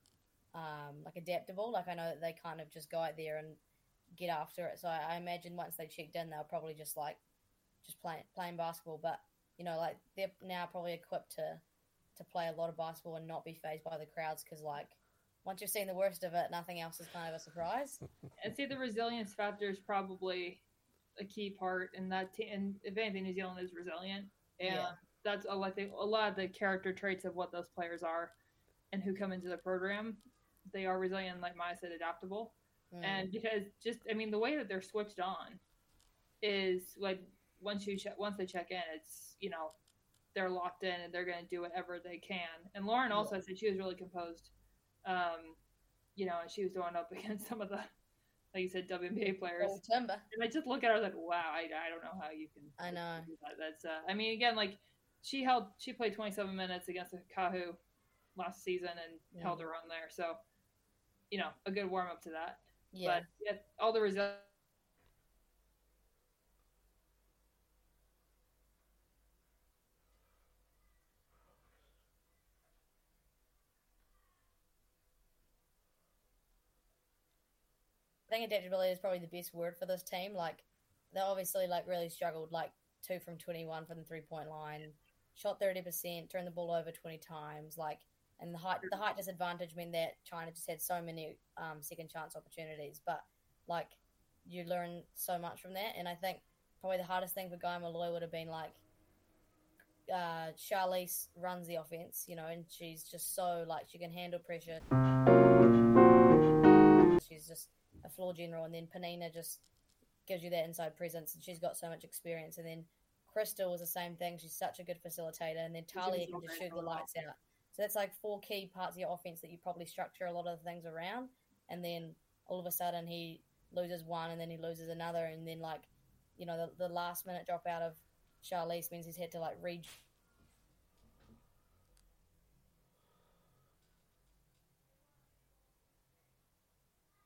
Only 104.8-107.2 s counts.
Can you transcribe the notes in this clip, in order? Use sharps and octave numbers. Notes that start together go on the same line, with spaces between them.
C3
F#3 A#3 C#4 F4
A#2
F3 C4 F#4
D#3
G#3 D#4 F#4
F3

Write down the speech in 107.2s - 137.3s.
She's just a floor general, and then Panina just gives you that inside presence, and she's got so much experience. And then Crystal was the same thing. She's such a good facilitator, and then Talia can just shoot the lights out. So that's like four key parts of your offense that you probably structure a lot of the things around. And then all of a sudden he loses one, and then he loses another, and then like you know the, the last minute drop out of Charlize means he's had to like read